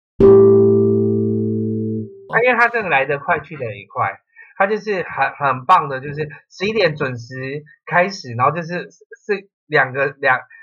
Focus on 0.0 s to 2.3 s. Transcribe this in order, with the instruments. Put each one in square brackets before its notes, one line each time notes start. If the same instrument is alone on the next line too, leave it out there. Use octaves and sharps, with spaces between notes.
[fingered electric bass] A2 [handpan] G4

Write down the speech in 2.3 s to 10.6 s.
因为它这个来得快，去得也快。它就是很很棒的，就是十一点准时开始，然后就是是两个两